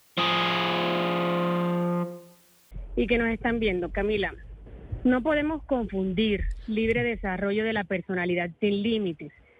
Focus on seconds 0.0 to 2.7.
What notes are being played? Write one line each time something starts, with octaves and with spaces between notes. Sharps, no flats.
F3 G#4